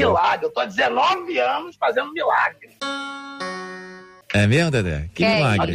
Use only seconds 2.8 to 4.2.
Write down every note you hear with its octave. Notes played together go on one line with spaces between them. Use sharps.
C#4
F#3